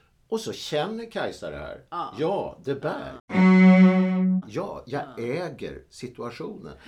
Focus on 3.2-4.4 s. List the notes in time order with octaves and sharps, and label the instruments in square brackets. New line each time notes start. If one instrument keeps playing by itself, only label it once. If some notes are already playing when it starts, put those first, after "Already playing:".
[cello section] F#3